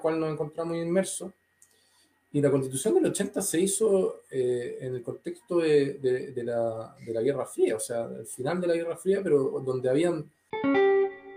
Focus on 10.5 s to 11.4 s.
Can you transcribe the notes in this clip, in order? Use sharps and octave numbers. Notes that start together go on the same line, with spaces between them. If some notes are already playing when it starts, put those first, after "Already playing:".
A4
C#4
G4